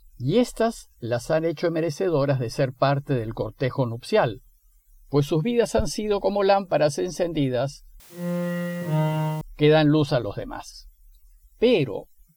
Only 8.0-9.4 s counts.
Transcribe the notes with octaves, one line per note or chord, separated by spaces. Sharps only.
F3
D#3